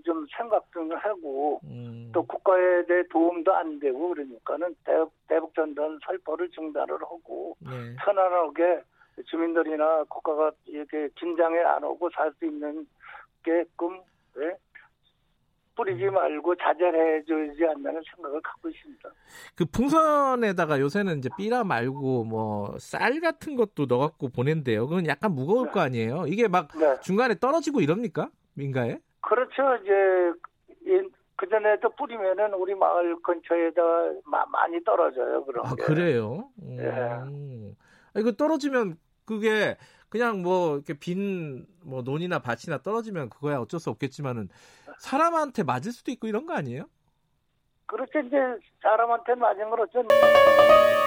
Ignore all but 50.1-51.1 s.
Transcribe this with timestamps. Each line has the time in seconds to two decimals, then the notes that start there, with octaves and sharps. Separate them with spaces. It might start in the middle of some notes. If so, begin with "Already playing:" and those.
Already playing: C#5 D5
50.23 D5
50.35 C#5
50.47 D5
50.59 D5
50.69 D#5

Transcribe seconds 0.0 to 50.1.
좀 생각 좀 하고 음, 또 국가에 대해 도움도 안 되고 그러니까는 대북, 대북 전단 살포를 중단을 하고 네. 편안하게 주민들이나 국가가 이렇게 긴장에 안 오고 살수 있는 게끔 예? 뿌리지 말고 자제해 주지 않는 생각을 갖고 있습니다. 그 풍선에다가 요새는 이제 삐라 말고 뭐쌀 같은 것도 넣어갖고 보낸대요. 그건 약간 무거울 거 아니에요. 이게 막 네. 중간에 떨어지고 이럽니까? 민가에? 그렇죠. 이제 그 전에도 뿌리면은 우리 마을 근처에다 마- 많이 떨어져요. 그런 아 게. 그래요? 음. 예. 아, 이거 떨어지면 그게 그냥 뭐 이렇게 빈뭐 논이나 밭이나 떨어지면 그거야 어쩔 수 없겠지만은 사람한테 맞을 수도 있고 이런 거 아니에요? 그렇죠. 이제 사람한테 맞은 건 어쩐